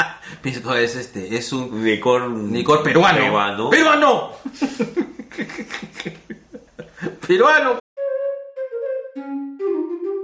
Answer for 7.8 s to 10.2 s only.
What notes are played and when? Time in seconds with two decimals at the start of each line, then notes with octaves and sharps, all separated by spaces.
7.97 C#5
8.08 C5
8.16 C#5
8.56 C5
8.71 A#4
8.81 C#5
8.86 C5
9.16 C#4
9.59 G4
9.67 F4
9.74 D#4
9.89 F4
10.04 G4